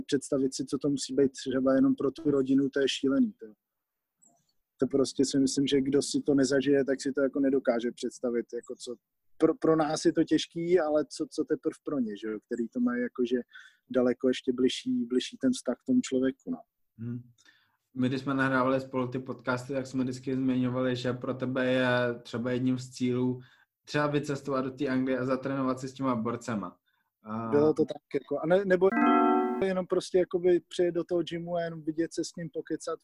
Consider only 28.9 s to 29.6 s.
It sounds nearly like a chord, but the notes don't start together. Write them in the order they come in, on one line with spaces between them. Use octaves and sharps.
A#3 D4 B3 F#4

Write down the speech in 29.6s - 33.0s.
jenom prostě jakoby přijet do toho gymu a jenom vidět se s ním pokecat,